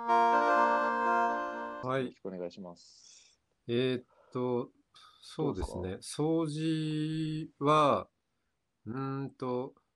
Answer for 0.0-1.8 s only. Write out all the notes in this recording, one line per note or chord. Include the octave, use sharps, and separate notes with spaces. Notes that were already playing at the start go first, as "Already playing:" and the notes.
Already playing: A#3
F4 A#4
D4 C5
A#4
C5
A#3
A#3
F4
D4
A#3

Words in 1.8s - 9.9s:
はいよろしくお願いします。えーっと、そうですね。掃除は、うーんと、